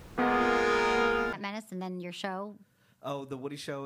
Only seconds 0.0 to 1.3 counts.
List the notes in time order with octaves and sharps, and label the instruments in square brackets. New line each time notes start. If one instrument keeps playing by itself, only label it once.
[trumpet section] G#3 F4 A#4 [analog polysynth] A#3 B3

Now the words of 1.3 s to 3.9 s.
At Menace, and then your show. Oh, the Woody Show.